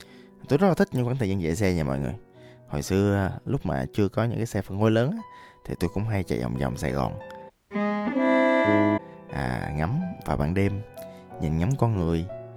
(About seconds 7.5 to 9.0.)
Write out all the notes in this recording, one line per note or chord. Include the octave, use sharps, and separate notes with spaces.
G#3
C4 D4 E4
G#2